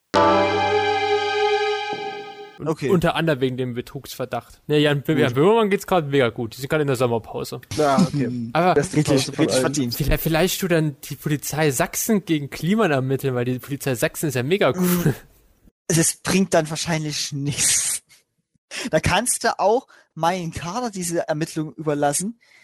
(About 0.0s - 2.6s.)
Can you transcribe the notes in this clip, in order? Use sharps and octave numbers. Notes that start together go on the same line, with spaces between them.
G2 D4 E4 G#4 G5